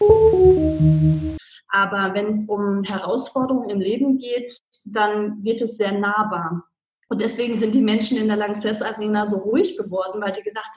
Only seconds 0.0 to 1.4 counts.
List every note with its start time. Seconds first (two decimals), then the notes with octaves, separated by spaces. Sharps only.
0.01 G#4
0.09 D#2 A4
0.33 F#4
0.46 D#2
0.57 D#4
0.80 D#3